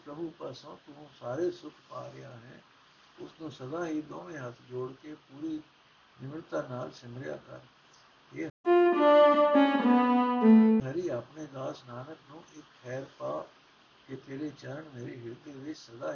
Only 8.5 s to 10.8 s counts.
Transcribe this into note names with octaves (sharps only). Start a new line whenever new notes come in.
F4
D4
C#4
B3
A3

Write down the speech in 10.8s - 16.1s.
ਹਰੀ ਆਪਣੇ ਦਾਸ ਨਾਨਕ ਨੂੰ ਇੱਕ ਖੈਰ ਪਾ ਕਿ ਤੇਰੇ ਚਰਨ ਮੇਰੇ ਹਿਰਦੇ ਵਿੱਚ ਸਦਾ